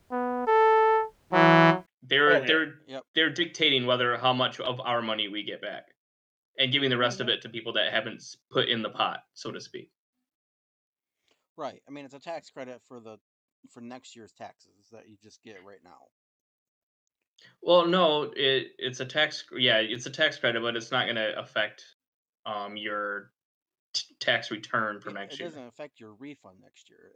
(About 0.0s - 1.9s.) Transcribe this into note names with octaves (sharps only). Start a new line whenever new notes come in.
B3
A4
E3 F#3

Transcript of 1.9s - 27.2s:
They're Oh, yeah. they're Yep. they're dictating whether how much of our money we get back, and giving the rest of Mhm. it to people that haven't put in the pot, so to speak. Right. I mean it's a tax credit for the for next year's taxes that you just get right now. Well, no, it it's a tax. Yeah, it's a tax credit, but it's not going to affect um your t- tax return for It- next it year. It doesn't affect your refund next year.